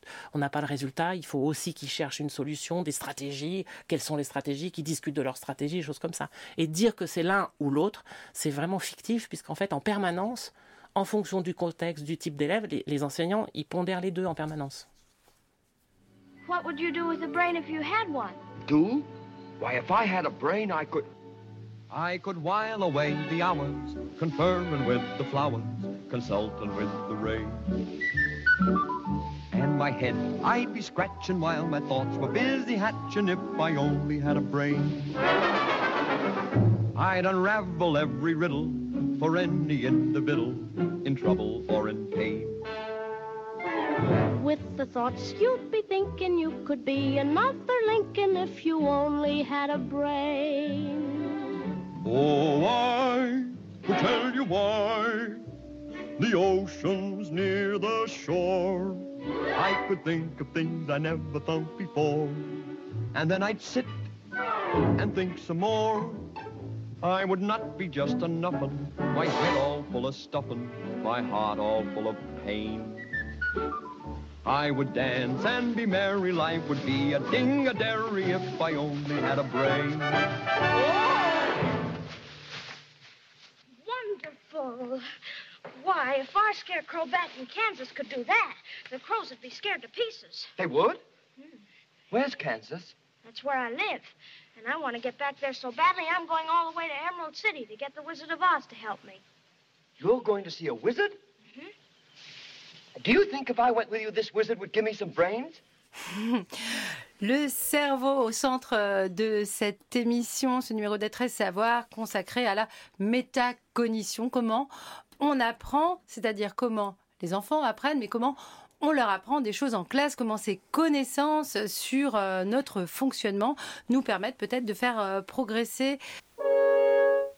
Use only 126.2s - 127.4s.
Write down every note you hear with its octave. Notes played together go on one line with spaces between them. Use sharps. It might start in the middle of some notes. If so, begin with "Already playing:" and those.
C#4 G#4 A#4 C#5